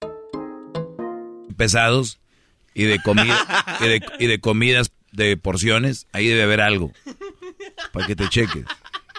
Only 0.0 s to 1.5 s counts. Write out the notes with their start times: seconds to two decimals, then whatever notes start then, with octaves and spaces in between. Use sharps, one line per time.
0.02 D#4 A4
0.34 C4 D#4 G#4 C6
0.75 E3 C6
0.99 A#3 F4 D#5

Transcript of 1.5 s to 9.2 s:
pesados y de comida y de, comidas de porciones, ahí debe haber algo para que te cheques.